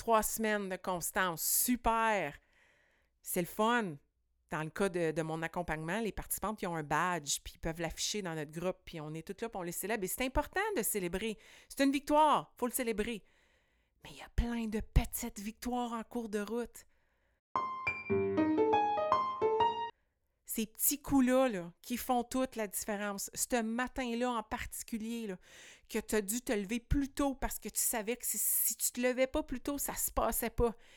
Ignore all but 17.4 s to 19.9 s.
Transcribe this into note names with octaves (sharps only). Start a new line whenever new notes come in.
C6
D7
G2
D#4
A4
G#5
D#5
C6
A4
A#5